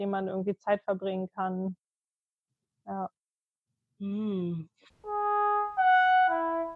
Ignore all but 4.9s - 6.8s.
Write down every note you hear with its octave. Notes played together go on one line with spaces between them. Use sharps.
G#4
F#5
E4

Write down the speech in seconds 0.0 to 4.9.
dem man irgendwie Zeit verbringen kann. Ja. Hm.